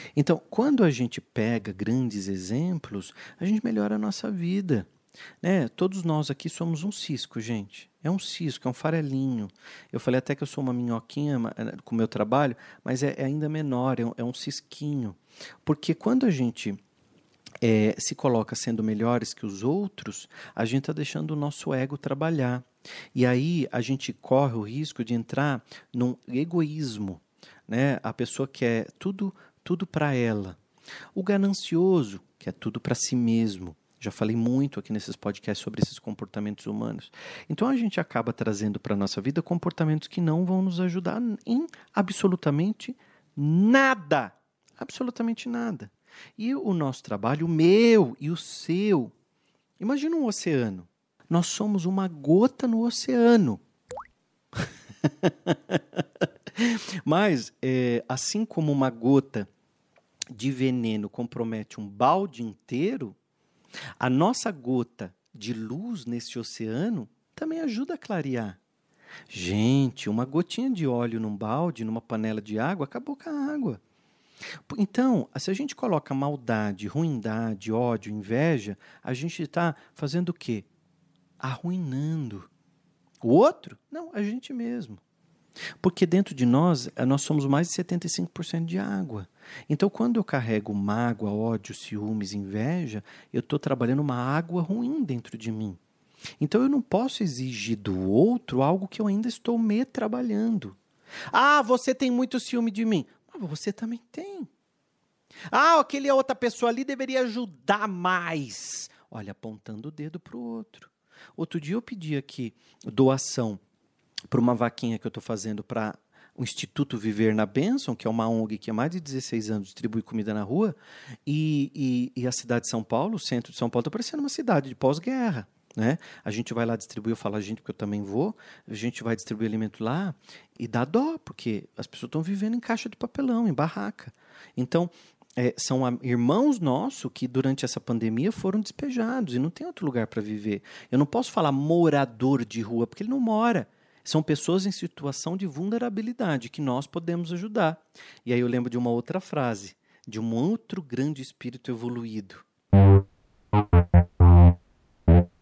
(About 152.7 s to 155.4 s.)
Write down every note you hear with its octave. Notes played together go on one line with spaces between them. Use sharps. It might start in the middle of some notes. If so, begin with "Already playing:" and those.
G2
G#2
F2
F2
F2
E2
F2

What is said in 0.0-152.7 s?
Então, quando a gente pega grandes exemplos, a gente melhora a nossa vida. Né? Todos nós aqui somos um cisco, gente. É um cisco, é um farelinho. Eu falei até que eu sou uma minhoquinha eh, com o meu trabalho, mas é, é ainda menor, é um, é um, cisquinho. Porque quando a gente é, se coloca sendo melhores que os outros, a gente está deixando o nosso ego trabalhar. E aí a gente corre o risco de entrar num egoísmo. Né? A pessoa quer tudo, tudo para ela. O ganancioso quer tudo para si mesmo. Já falei muito aqui nesses podcasts sobre esses comportamentos humanos. Então a gente acaba trazendo para a nossa vida comportamentos que não vão nos ajudar em absolutamente nada. Absolutamente nada. E o nosso trabalho, o meu e o seu. Imagina um oceano. Nós somos uma gota no oceano. Mas, é, assim como uma gota de veneno compromete um balde inteiro, a nossa gota de luz nesse oceano também ajuda a clarear. Gente, uma gotinha de óleo num balde, numa panela de água, acabou com a água. Então, se a gente coloca maldade, ruindade, ódio, inveja, a gente está fazendo o quê? Arruinando. O outro? Não, a gente mesmo. Porque dentro de nós, eh, nós somos mais de 75% de água. Então, quando eu carrego mágoa, ódio, ciúmes, inveja, eu estou trabalhando uma água ruim dentro de mim. Então, eu não posso exigir do outro algo que eu ainda estou me trabalhando. Ah, você tem muito ciúme de mim. Mas você também tem. Ah, aquele outra pessoa ali deveria ajudar mais. Olha, apontando o dedo para o outro. Outro dia eu pedi aqui doação para uma vaquinha que eu estou fazendo para o Instituto Viver na Benção, que é uma ONG que há mais de 16 anos distribui comida na rua, e, e, e a cidade de São Paulo, o centro de São Paulo, está parecendo uma cidade de pós-guerra. Né? A gente vai lá distribuir, eu falo a gente porque eu também vou, a gente vai distribuir alimento lá e dá dó, porque as pessoas estão vivendo em caixa de papelão, em barraca. Então, é, são irmãos nossos que durante essa pandemia foram despejados e não tem outro lugar para viver. Eu não posso falar morador de rua, porque ele não mora. São pessoas em situação de vulnerabilidade que nós podemos ajudar. E aí eu lembro de uma outra frase, de um outro grande espírito evoluído.